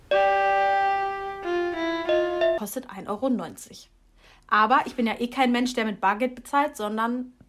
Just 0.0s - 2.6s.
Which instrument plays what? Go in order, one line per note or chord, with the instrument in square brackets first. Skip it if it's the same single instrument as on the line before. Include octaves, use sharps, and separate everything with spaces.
[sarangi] G4 [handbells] D5
[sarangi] F4
E4
[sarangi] F4 [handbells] D#5
[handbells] E5